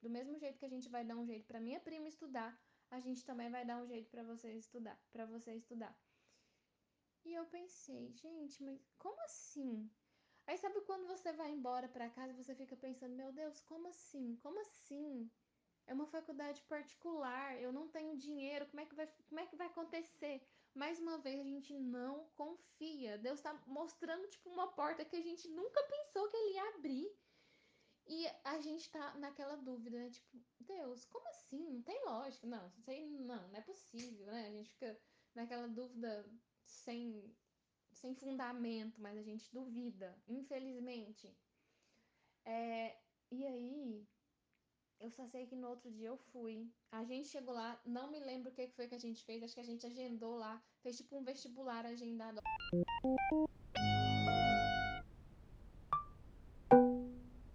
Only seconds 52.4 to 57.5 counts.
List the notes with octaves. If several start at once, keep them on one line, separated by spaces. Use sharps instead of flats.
A5
F6
F3
A#5
C4
G5
D#4
G#1 F#5
F5
D6
B3 B4 G5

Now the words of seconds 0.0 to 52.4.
Do mesmo jeito que a gente vai dar um jeito para minha prima estudar, a gente também vai dar um jeito para você estudar, para você estudar. E eu pensei, gente, mas como assim? Aí sabe quando você vai embora para casa você fica pensando, meu Deus, como assim? Como assim? É uma faculdade particular, eu não tenho dinheiro, como é que vai, como é que vai acontecer? Mais uma vez a gente não confia. Deus está mostrando tipo uma porta que a gente nunca pensou que ele ia abrir. E a gente tá naquela dúvida, né? Tipo, Deus, como assim? Não tem lógica. Não, isso aí não, não é possível, né? A gente fica naquela dúvida sem sem fundamento, mas a gente duvida, infelizmente. É, e aí, eu só sei que no outro dia eu fui. A gente chegou lá, não me lembro o que foi que a gente fez, acho que a gente agendou lá, fez tipo um vestibular agendado.